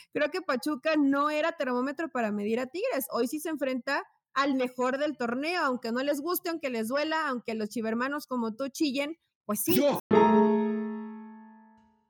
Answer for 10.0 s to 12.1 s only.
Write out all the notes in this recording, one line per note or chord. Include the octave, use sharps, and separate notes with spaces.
A3 G#4 A#5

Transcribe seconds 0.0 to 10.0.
creo que Pachuca no era termómetro para medir a Tigres. Hoy sí se enfrenta al mejor del torneo, aunque no les guste, aunque les duela, aunque los chivermanos como tú chillen, pues sí,